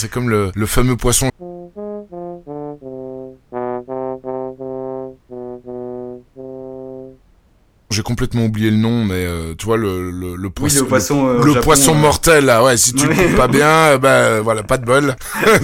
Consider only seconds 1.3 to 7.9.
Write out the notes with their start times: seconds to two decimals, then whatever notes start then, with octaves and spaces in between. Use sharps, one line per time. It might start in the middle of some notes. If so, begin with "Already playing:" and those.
1.40 F3
1.76 G#3
2.11 F3
2.47 D3
2.82 C3
3.52 B2
3.88 C3
4.24 C3
4.59 C3
5.30 B2
5.66 B2
6.37 C3